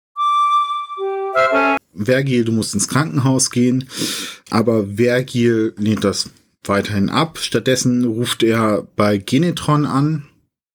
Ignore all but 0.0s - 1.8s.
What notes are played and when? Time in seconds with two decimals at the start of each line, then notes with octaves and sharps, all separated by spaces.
0.17 D6
0.98 G4
1.34 C5 E5 E6 F6
1.51 C#4 A4 G#5